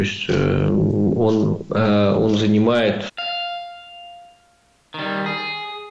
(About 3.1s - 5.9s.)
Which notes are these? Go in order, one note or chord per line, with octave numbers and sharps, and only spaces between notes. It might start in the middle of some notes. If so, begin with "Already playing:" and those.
F5
D#3 G3
G#4